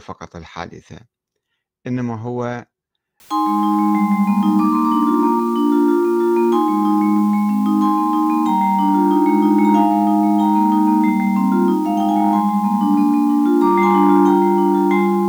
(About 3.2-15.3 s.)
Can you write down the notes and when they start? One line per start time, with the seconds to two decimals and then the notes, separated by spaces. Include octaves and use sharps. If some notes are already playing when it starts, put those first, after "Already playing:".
3.31 D#4 G#5 C6
3.46 G#3
3.63 D#4
3.79 G#3
3.95 G3
4.11 G3
4.27 A#3
4.43 D#4
4.59 A#3 D6
4.72 A#3 C6
4.85 A#5 D6
4.92 D4
5.07 F4
5.23 A#3
5.40 A#3
5.56 D4
5.72 F4
5.88 F4
6.05 A#3
6.20 F4
6.36 A#3
6.52 D#4 G#5 C6
6.68 G#3
6.85 D#4
7.01 G#3
7.17 G#3
7.33 G#3
7.49 C4
7.66 D#4
7.81 D#4 G#5 C6
7.97 A#3
8.13 D#4
8.30 A#3
8.46 G3 G5 A#5
8.61 G3
8.79 D4
8.94 F4
9.11 D#4
9.26 G#3
9.42 D#4
9.59 G#3
9.65 A#5
9.74 D#4 F5 G#5
9.91 G#3
10.07 D#4
10.23 G#3
10.39 D#4 G5 A#5
10.56 A#3
10.72 D#4
10.87 A#3
11.04 G3
11.20 G3
11.37 C4
11.52 F4
11.68 D#4
11.85 G#3 F5
11.97 D#4 G5
12.09 G#5
12.16 G#3 A#5
12.33 G3 G#5 C6
12.49 G3
12.64 A#3
12.81 D4
12.97 A#3
13.14 A#3
13.29 D4
13.46 F4
13.61 G3 A#5 D6
13.78 G3
13.83 G#5 C6
13.94 D4
14.09 F4
14.25 G3 G5 A#5
14.42 G3
14.58 D4
14.75 F4
14.91 G3 G#5 C6
15.06 G3